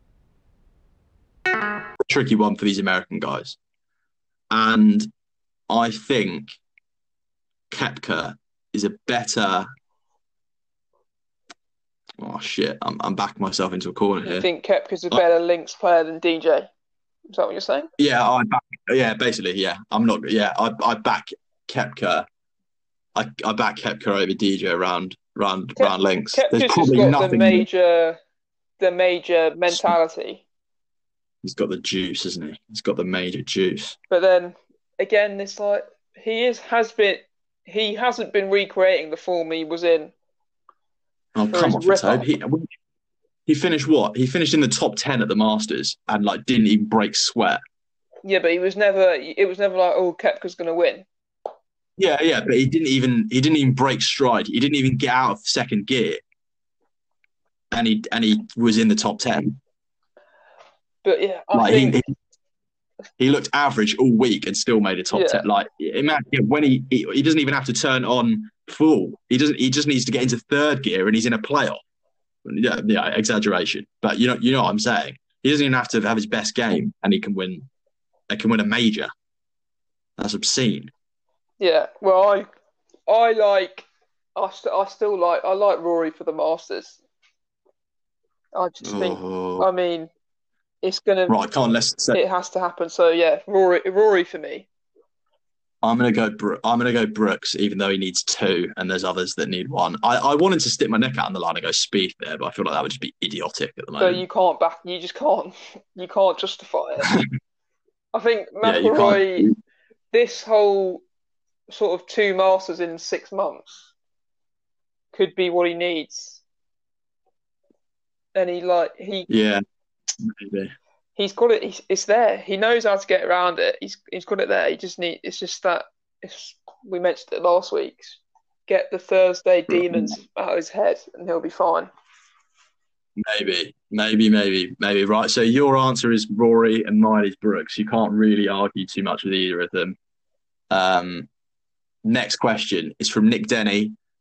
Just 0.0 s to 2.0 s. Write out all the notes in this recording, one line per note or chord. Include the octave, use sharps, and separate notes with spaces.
F#4
A3
G#3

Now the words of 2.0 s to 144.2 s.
tricky one for these American guys. And I think Koepka is a better. Oh shit! I'm I'm backing myself into a corner You here. think Koepka's a better links player than DJ? Is that what you're saying? Yeah, I back. Yeah, basically, yeah. I'm not. Yeah, I I back Koepka. I I back Koepka over DJ round round Kep- round links. There's Koepka's just probably got the major, the major mentality. He's got the juice, isn't he? He's got the major juice. But then again, it's like he is has been. He hasn't been recreating the form he was in. Oh, come Tobe. He, he finished what? He finished in the top ten at the Masters and like didn't even break sweat. Yeah, but he was never. It was never like, oh, Koepka's going to win. Yeah, yeah, but he didn't even he didn't even break stride. He didn't even get out of second gear, and he and he was in the top ten. But yeah, I Like think he, he he looked average all week and still made a top Yeah. ten. Like imagine when he, he he doesn't even have to turn on full. He doesn't. He just needs to get into third gear and he's in a playoff. Yeah, yeah, exaggeration, but you know you know what I'm saying. He doesn't even have to have his best game and he can win. He can win a major. That's obscene. Yeah, well, I I like I, st- I still like I like Rory for the Masters. I just think Oh. I mean it's gonna Right, I can't let's say it has to happen. So yeah, Rory Rory for me. I'm gonna go. Bro- I'm gonna go Brooks, even though he needs two, and there's others that need one. I, I wanted to stick my neck out on the line and go Speed there, but I feel like that would just be idiotic at the So moment. you can't back you just can't you can't justify it. I think Yeah, McIlroy can't. this whole sort of two Masters in six months could be what he needs. And he like he Yeah, maybe. he's got it. He's, it's there. He knows how to get around it. He's he's got it there. He just need. It's just that. It's, we mentioned it last week. Get the Thursday demons out of his head, and he'll be fine. Maybe, maybe, maybe, maybe. Right. So your answer is Rory and mine is Brooks. You can't really argue too much with either of them. Um, next question is from Nick Denny.